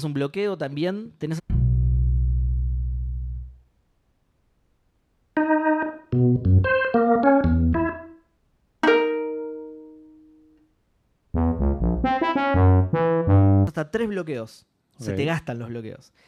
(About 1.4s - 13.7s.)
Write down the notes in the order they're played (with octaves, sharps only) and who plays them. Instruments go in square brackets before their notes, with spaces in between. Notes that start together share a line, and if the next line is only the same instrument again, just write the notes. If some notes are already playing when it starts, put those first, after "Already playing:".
[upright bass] B1 A2
[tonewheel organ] D#4
B2
F#2
C5
A#3
C#4
E2
E4
[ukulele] D#4 A#4
[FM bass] E2
C#2
A#1
C4
E4
C#4
F#2
E3
G2